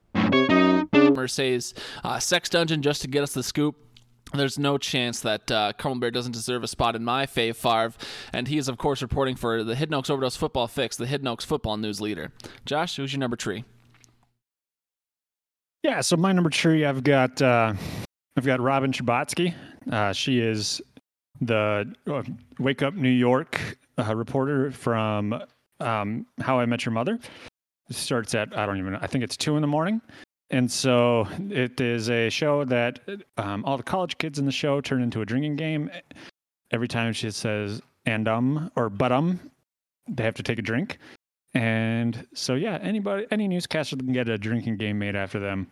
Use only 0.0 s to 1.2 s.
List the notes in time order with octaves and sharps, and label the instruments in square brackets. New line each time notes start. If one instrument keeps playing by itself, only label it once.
[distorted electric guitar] F#2 A2
[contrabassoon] C3 [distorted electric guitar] C#5
[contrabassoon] F#2 [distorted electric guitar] D#4
[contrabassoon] C#3 [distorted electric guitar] D4